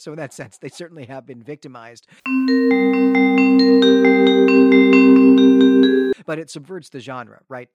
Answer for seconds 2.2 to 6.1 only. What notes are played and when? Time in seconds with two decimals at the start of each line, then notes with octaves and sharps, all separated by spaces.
2.26 C4
2.48 A#4
2.71 G3
2.93 C4
3.15 G3
3.38 C4
3.59 A#4
3.82 G4
4.05 G3
4.27 G4
4.48 C4
4.72 G3
4.93 C4
5.16 C4
5.38 G4
5.61 G4
5.83 G#4